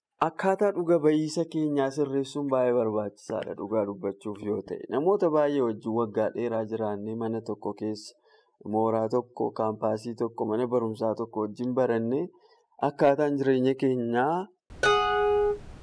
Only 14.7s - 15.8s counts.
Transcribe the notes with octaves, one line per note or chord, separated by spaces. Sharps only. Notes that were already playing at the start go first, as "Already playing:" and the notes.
G#4 F#5